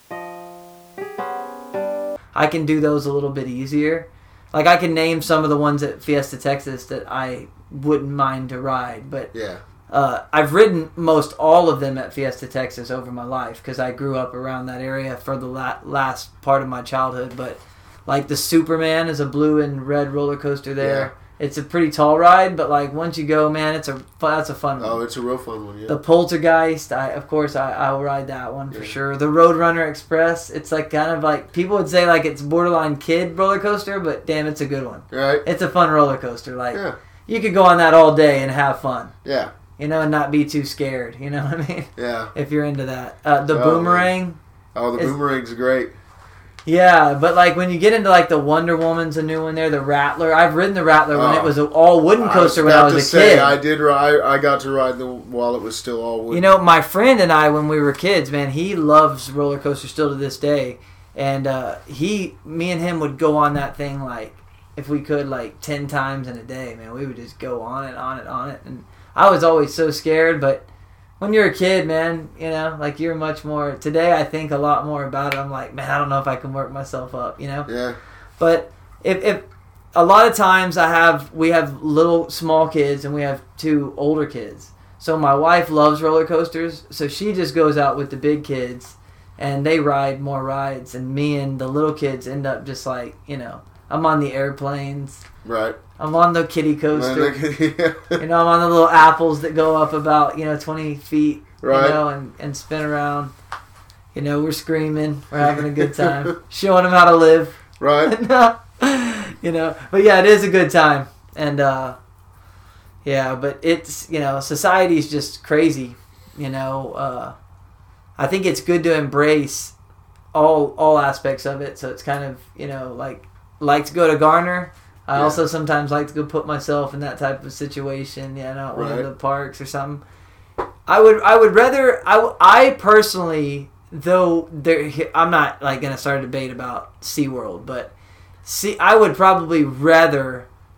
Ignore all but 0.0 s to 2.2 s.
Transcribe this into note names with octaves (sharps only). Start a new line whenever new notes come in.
F3 D#5
G4 G#4
B3 C#4 C5
G3 D4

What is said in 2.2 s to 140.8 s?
I can do those a little bit easier. Like I can name some of the ones at Fiesta Texas that I wouldn't mind to ride, but Yeah. uh, I've ridden most all of them at Fiesta Texas over my life because I grew up around that area for the la- last part of my childhood. But like the Superman is a blue and red roller coaster there. It's a pretty tall ride, but like once you go, man, it's a that's a fun one. Oh, it's a real fun one. Yeah. The Poltergeist, I of course I, I will ride that one for sure. The Roadrunner Express, it's like kind of like people would say like it's borderline kid roller coaster, but damn, it's a good one. right. It's a fun roller coaster. Like Yeah. you could go on that all day and have fun, Yeah. you know, and not be too scared. You know what I mean? Yeah. If you're into that, uh, the Oh, boomerang, Oh, the boomerang's great. Yeah, but like when you get into like the Wonder Woman's a new one there. The Rattler, I've ridden the Rattler when Oh. it was an all wooden coaster when I was a to say, kid. I did. ri- I I got to ride the while it was still all wood. You know, my friend and I, when we were kids, man, he loves roller coasters still to this day. And uh, he, me and him would go on that thing like, if we could, like 10 times in a day, man. We would just go on it, on it, on it. And I was always so scared, but when you're a kid, man, you know, like you're much more. Today, I think a lot more about it. I'm like, man, I don't know if I can work myself up, you know? Yeah. But if, if a lot of times I have we have little small kids and we have two older kids. So my wife loves roller coasters, so she just goes out with the big kids and they ride more rides and me and the little kids end up just like, you know, I'm on the airplanes. Right. I'm on the kiddie coaster. look- You know, I'm on the little apples that go up about, you know, 20 feet Right. You know, and, and spin around. You know, we're screaming, we're having a good time, showing them how to live. Right. you know, but yeah, it is a good time, and uh, yeah, but it's you know, society's just crazy. You know, uh, I think it's good to embrace all all aspects of it. So it's kind of you know like like to go to Garner. I Yeah. also sometimes like to go put myself in that type of situation. You know, one of the parks or something. I would I would rather I, I personally though there I'm not like gonna start a debate about SeaWorld, but see I would probably rather